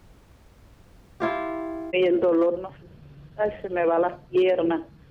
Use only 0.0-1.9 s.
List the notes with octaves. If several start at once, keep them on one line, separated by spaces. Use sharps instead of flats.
E4 F4 G4